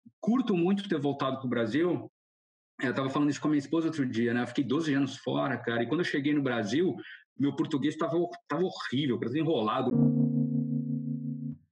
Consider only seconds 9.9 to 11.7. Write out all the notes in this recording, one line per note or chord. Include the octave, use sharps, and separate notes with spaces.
D3 A#3 C4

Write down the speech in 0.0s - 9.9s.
curto muito ter voltado para o Brasil. Eu estava falando isso com a minha esposa outro dia, né? Eu fiquei 12 anos fora, cara. E quando eu cheguei no Brasil, meu português estava tava horrível, enrolado.